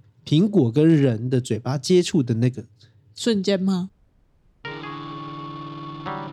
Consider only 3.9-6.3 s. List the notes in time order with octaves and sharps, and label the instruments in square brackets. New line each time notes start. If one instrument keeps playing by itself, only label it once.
[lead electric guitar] D3 E3 [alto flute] G#4 [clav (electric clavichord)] A#4
[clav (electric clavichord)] G#4 [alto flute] C#6
[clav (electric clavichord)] F#3 G3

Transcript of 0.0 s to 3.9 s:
苹果跟人的嘴巴接触的那个。”瞬间吗？